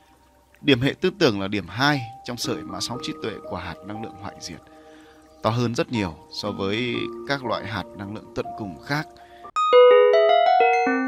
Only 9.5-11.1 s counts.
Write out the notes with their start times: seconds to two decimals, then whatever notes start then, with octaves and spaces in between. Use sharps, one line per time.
9.56 D#6
9.73 B4
9.91 G#4
10.13 E5
10.29 F5
10.46 F#5
10.60 A#4
10.73 C7
10.87 C4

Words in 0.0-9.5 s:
Điểm hệ tư tưởng là điểm 2 trong sợi mạng sóng trí tuệ của hạt năng lượng hoại diệt. To hơn rất nhiều so với các loại hạt năng lượng tận cùng khác